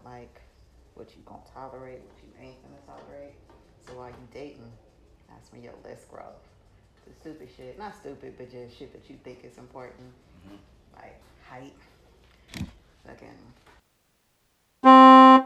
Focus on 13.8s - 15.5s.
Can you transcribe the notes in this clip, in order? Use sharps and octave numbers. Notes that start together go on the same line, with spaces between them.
C4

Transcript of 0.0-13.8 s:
like, what you gonna tolerate, what you ain't gonna tolerate. So while you dating, that's when your list grows. The stupid shit, not stupid, but just shit that you think is important, Mhm. like height, fucking